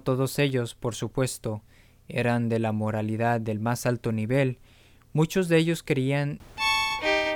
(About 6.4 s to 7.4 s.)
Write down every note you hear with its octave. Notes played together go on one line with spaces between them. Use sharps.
A5 C#6
D#4 G4